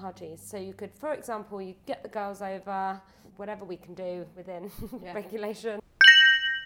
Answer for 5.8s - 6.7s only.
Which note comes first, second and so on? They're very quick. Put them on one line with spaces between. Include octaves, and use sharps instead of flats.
G6 F#7 A#6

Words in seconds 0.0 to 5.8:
hard cheese. So you could, for example, you get the girls over, whatever we can do within regulation.